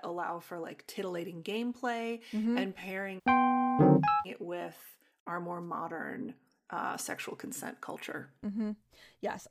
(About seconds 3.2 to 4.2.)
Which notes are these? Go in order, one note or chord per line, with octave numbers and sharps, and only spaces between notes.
B3 G5 C6
D3 D#3 F#3 C4
G#5 E6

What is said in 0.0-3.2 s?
allow for like titillating gameplay mm-hmm. and pairing